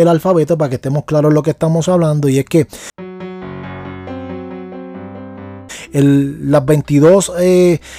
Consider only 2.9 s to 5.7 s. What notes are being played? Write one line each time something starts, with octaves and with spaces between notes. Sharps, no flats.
F#3
F#3
F#1
F#2
F#2
C4
F#3
F#3
C4
G2
C4
G2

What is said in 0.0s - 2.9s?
el alfabeto para que estemos claros lo que estamos hablando, y es que